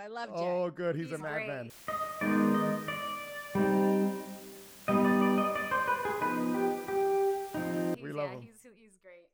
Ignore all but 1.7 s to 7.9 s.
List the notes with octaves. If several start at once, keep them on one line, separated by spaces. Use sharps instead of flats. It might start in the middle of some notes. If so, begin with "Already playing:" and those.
D#5
D#3 G#3 B3 D#4 D5
D#5
D5
G3 C4 D#4
G3 B3 D#4 D#5
D5
D5
D#5
D5
C5
B4
G#4
F3 B3 D#4 B4
G4
G4
F3 C4 D#4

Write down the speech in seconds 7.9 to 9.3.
He's, We yeah, love him. He's, he's great.